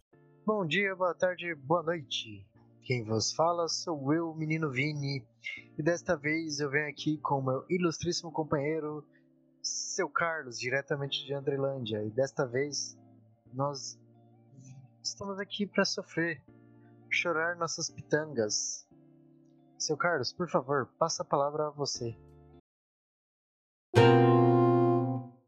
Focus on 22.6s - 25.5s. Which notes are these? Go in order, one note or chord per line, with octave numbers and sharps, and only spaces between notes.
B2 C4 F4 A#4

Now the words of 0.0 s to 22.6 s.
Bom dia, boa tarde, boa noite. Quem vos fala sou eu, menino Vini, e desta vez eu venho aqui com meu ilustríssimo companheiro, seu Carlos, diretamente de Andrelândia, e desta vez nós estamos aqui para sofrer, chorar nossas pitangas. Seu Carlos, por favor, passa a palavra a você.